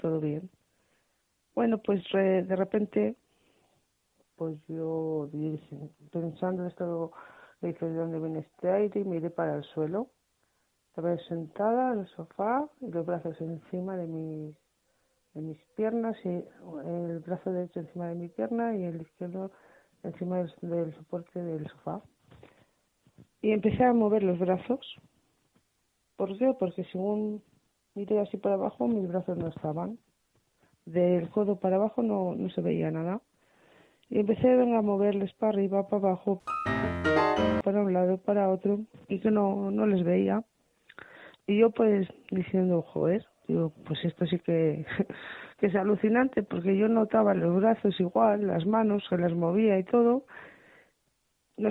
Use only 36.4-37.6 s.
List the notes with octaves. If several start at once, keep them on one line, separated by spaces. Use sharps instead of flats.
D#6 E6
A1 C3 A#6
F2
D#3 D#4 A#4 F6 A#6
D#4 F#4 G#4 D5 A5 C6
F1 A2 G3 D#4 C5 F#7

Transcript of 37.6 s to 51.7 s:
para un lado, para otro, y que no, no les veía. Y yo pues diciendo, joder, digo, pues esto sí que, que es alucinante, porque yo notaba los brazos igual, las manos, que las movía y todo. No